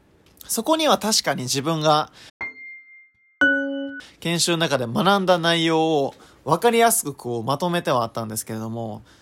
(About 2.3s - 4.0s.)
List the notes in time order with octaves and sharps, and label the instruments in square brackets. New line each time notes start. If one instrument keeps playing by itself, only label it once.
[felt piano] C7
[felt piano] C#4 [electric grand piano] F#6